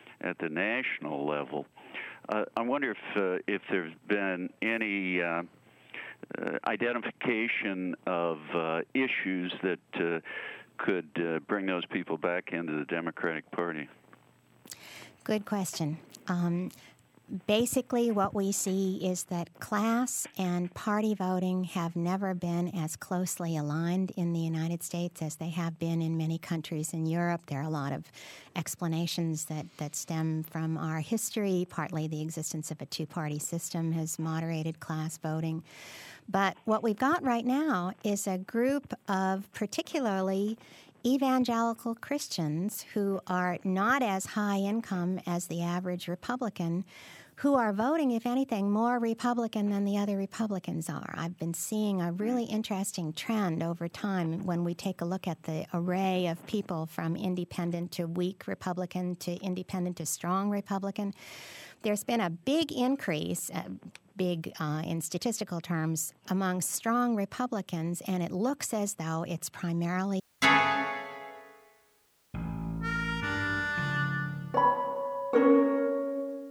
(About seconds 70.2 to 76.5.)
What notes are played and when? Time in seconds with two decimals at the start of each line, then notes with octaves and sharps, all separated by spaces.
70.42 G#4 A4 B4 C#5 E5 F5
72.34 A1
72.83 A#4
73.22 G2 D4
73.77 C#3 F3
74.54 C#5 B5
75.33 C#4 D4 A#4 C#5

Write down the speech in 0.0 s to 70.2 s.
at the national level. Uh, I wonder if uh, if there's been any uh, uh, identification of uh, issues that uh, could uh, bring those people back into the Democratic Party? Good question. Um, basically, what we see is that class and party voting have never been as closely aligned in the United States as they have been in many countries in Europe. There are a lot of explanations that, that stem from our history. Partly the existence of a two party system has moderated class voting. But what we've got right now is a group of particularly evangelical Christians who are not as high income as the average Republican who are voting, if anything, more Republican than the other Republicans are. I've been seeing a really interesting trend over time when we take a look at the array of people from independent to weak Republican to independent to strong Republican. There's been a big increase, uh, big uh, in statistical terms among strong Republicans, and it looks as though it's primarily